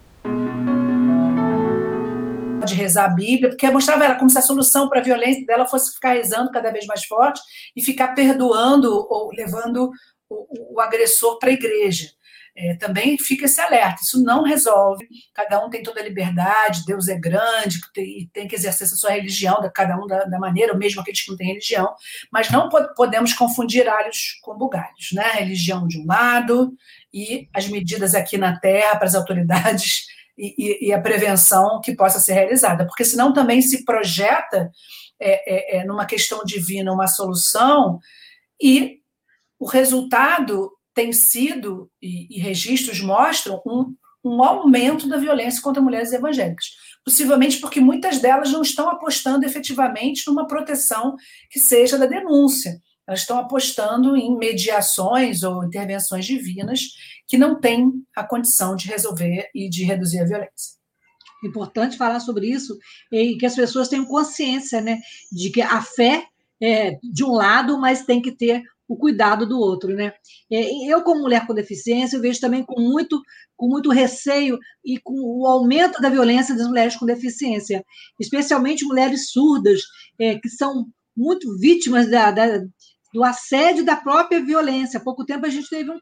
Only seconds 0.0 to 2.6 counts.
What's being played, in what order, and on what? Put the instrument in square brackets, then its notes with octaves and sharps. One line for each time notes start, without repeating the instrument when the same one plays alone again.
[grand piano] B2 G#3
B2
B2 C#4
B2
E3
E3
A4
A2
F#4
A2
B2 G#4
B2
B2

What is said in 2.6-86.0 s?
de rezar a Bíblia, porque mostrava ela como se a solução para a violência dela fosse ficar rezando cada vez mais forte e ficar perdoando ou levando o, o agressor para a igreja é, também fica esse alerta. Isso não resolve. Cada um tem toda a liberdade, Deus é grande e tem, que exercer a sua religião, cada um da, da, maneira, mesmo aqueles que não têm religião. Mas não podemos confundir alhos com bugalhos, né? A religião de um lado e as medidas aqui na Terra para as autoridades e, e, e a prevenção que possa ser realizada, porque senão também se projeta é, é, é numa questão divina uma solução e o resultado tem sido, e, e registros mostram, um, um aumento da violência contra mulheres evangélicas. Possivelmente porque muitas delas não estão apostando efetivamente numa proteção que seja da denúncia. Elas estão apostando em mediações ou intervenções divinas que não têm a condição de resolver e de reduzir a violência. Importante falar sobre isso e que as pessoas tenham consciência né, de que a fé é de um lado, mas tem que ter o cuidado do outro, né? É, eu, como mulher com deficiência, eu vejo também com muito, com muito receio e com o aumento da violência das mulheres com deficiência, especialmente mulheres surdas, é, que são muito vítimas da, da, do assédio da própria violência. Há pouco tempo a gente teve um